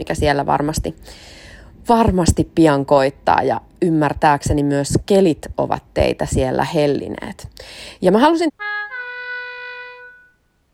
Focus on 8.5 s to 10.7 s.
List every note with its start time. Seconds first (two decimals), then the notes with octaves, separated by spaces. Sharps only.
8.60 G#4
8.92 B4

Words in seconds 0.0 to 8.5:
mikä siellä varmasti, varmasti pian koittaa ja ymmärtääkseni myös kelit ovat teitä siellä hellineet. Ja mä halusin